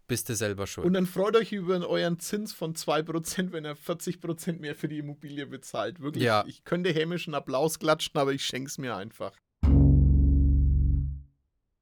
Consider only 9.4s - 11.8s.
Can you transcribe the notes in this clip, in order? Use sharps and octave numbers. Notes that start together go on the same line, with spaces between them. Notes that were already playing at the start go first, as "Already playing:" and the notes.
F#1 C#2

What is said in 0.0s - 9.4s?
Bist du selber schuld. Und dann freut euch über euren Zins von 2%, wenn er 40% mehr für die Immobilie bezahlt. Wirklich, Ja. ich könnte hämischen Applaus klatschen, aber ich schenke es mir einfach.